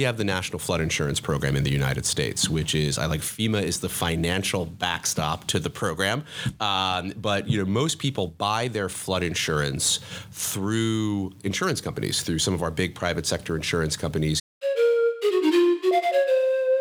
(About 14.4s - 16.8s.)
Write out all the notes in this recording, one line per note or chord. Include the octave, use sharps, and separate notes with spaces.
C#5
A#4
G#4
F#4
D#4
F4
F#4
F5
F5
C#5
C5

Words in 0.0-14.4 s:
have the National Flood Insurance Program in the United States, which is I like FEMA is the financial backstop to the program, um, but you know most people buy their flood insurance through insurance companies, through some of our big private sector insurance companies